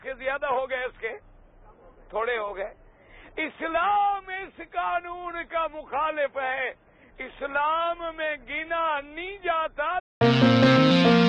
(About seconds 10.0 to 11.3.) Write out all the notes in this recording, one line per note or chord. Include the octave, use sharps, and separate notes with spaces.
C3 A#3
A#2 C4
C3 C4
D#3
F3
A#3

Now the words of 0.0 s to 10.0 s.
کے زیادہ ہو گئے، اس کے تھوڑے ہو گئے۔ اسلام اس قانون کا مخالف ہے۔ اسلام میں گنا نہیں جاتا،